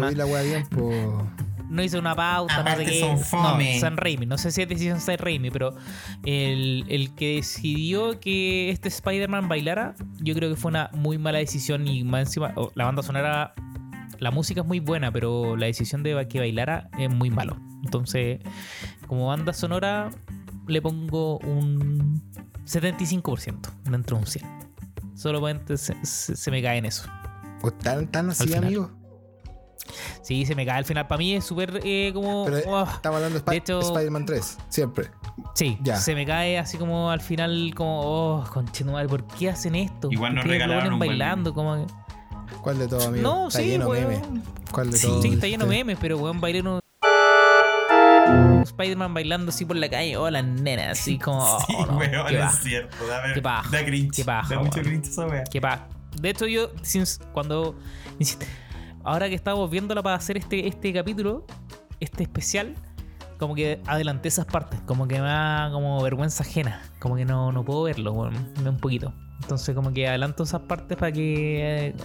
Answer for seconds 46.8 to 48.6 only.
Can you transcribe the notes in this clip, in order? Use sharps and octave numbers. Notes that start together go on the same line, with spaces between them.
G#4 A4 D5 E5 D6 F#6
E4 G#4 A#4 E5 F5 A5
F2 B2 F3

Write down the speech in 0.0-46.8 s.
nada di la wea bien, po. No hizo una pauta, no sé Aparte qué. fome. No, San Raimi, no sé si es decisión San Raimi, pero el, el que decidió que este Spider-Man bailara, yo creo que fue una muy mala decisión y más encima, oh, la banda sonora, la música es muy buena, pero la decisión de que bailara es muy malo. Entonces, como banda sonora, le pongo un 75% dentro de un 100. Solamente se, se- se me cae en eso. ¿O tan, tan así, amigo? Sí, se me cae al final. Para mí es súper eh, como... Pero oh, estamos hablando de, hecho- Spider-Man 3, siempre. Sí, Ya. se me cae así como al final, como, oh, conchetumare, ¿por qué hacen esto? Igual ¿Por nos regalaron un buen bailando, como ¿Cuál de todo, amigo? No, está sí, lleno weón. meme. ¿Cuál de Sí, todo? está lleno de Este- memes, pero weón, bailar un